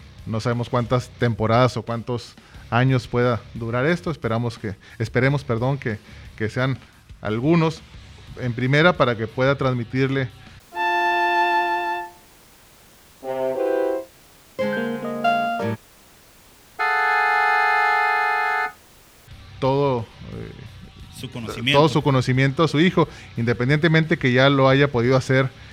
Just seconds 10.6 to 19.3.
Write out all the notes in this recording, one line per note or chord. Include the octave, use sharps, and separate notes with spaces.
F4 A5
C3
E4 F#4 G4 B4 C5
D3 G#3 C5
A#3 G6
A#3 D#5
F5
A2 F#3 G3 A#4 D5
G#4 A4 F5 F#5 G#5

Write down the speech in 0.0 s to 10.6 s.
no sabemos cuántas temporadas o cuántos años pueda durar esto. Esperamos que, esperemos, perdón, que, que sean algunos en primera para que pueda transmitirle